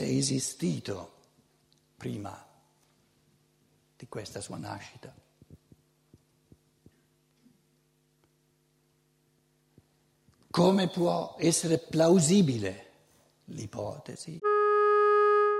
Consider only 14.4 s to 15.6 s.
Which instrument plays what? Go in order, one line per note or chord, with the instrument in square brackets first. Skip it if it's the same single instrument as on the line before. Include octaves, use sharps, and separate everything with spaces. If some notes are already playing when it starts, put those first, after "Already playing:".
[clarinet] G#4